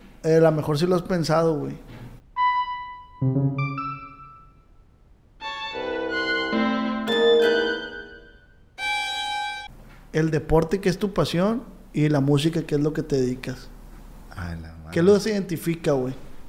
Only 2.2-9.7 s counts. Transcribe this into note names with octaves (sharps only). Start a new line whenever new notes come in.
B5
C3
C#3
D6
E6
C#5 A5
C2 B4
C6 F#6
A3 C4 E4
C#3 A#3 D#4 A6
E2 B4 E5 G#5 F#6 G6
G5 G#5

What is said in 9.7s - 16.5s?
El deporte que es tu pasión y la música que es lo que te dedicas. Ay, la madre. ¿Qué los identifica, güey?